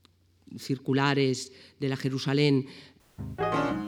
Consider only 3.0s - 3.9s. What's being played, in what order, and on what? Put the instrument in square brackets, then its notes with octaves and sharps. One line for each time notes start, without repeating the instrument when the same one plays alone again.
[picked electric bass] D#2 G#2 C3
[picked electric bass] G#1 E3 [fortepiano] F#4 G#4 D#5
[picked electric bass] A#1 D#3 A#3 [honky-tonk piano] A#2 C#4 D4
[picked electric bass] C2 F#3 [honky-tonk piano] G#2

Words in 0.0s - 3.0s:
circulares de la Jerusalén